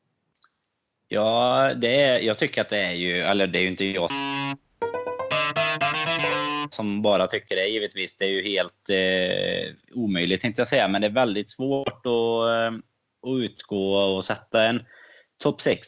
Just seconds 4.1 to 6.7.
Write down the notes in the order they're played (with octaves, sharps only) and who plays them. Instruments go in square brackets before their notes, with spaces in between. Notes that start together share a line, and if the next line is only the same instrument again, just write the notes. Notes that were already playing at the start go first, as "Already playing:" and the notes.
Already playing: [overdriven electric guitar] C#3
[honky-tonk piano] A#4
B4
B4
C5
[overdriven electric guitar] D3 [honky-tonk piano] D#5
[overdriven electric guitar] D#3 [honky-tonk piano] E5
[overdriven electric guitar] D3 [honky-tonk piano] F5
[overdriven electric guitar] D#3
[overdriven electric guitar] E3 [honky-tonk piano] E5
[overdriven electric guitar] D3 [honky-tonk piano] B4
[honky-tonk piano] C5